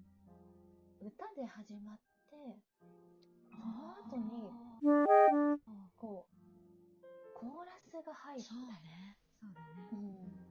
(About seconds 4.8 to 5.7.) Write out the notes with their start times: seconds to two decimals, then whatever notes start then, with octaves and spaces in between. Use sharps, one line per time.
4.82 D4
5.05 G#4 D#5 G5
5.29 D4